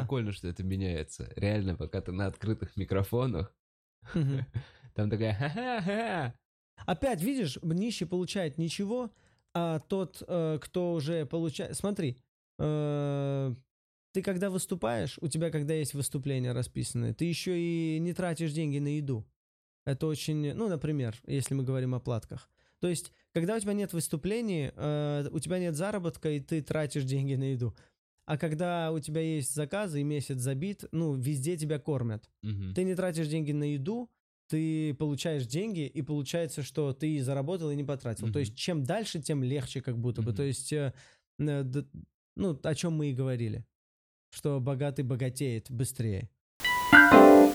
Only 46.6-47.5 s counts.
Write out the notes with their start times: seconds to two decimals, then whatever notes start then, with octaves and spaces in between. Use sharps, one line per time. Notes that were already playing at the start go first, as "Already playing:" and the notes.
46.65 B5
46.93 D4 F5 B5 F#6 G6
47.11 G3 A3 C4 D4 B4 F5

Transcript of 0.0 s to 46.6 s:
прикольно, что это меняется. Реально, пока ты на открытых микрофонах, там такая ха-ха-ха. Опять, видишь, нищий получает ничего, а тот, э, кто уже получает... Смотри, э, ты когда выступаешь, у тебя когда есть выступление расписанное, ты еще и не тратишь деньги на еду. Это очень, ну, например, если мы говорим о платках. То есть, когда у тебя нет выступлений, э, у тебя нет заработка, и ты тратишь деньги на еду. А когда у тебя есть заказы и месяц забит, ну, везде тебя кормят. Мгм. Ты не тратишь деньги на еду, ты получаешь деньги, и получается, что ты и заработал, и не потратил. Мгм. То есть, чем дальше, тем легче как будто бы. Мгм. То есть, э, э, ну, о чем мы и говорили. Что богатый богатеет быстрее.